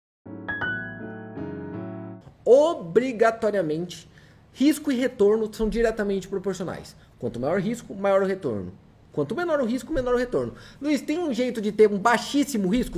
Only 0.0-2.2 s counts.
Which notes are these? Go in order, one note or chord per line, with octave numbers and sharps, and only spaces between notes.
G#2 F#3 A3 C#4 E4
G#6
A1 A2 F#3 B3 E4 F#6
A2 F#3 A3 D#4
F#2 C#3 E3 G#3 D#4
A2 F#3 C#4 E4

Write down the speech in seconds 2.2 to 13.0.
Obrigatoriamente Risco e retorno são diretamente proporcionais. Quanto maior o risco, maior o retorno. Quanto menor o risco, menor o retorno. Luiz, tem um jeito de ter um baixíssimo risco?